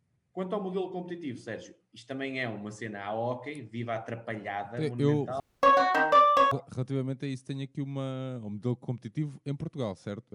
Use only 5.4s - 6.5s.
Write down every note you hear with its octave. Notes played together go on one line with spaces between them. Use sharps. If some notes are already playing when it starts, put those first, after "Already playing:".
C#5
F#4
D#3
D5
C#5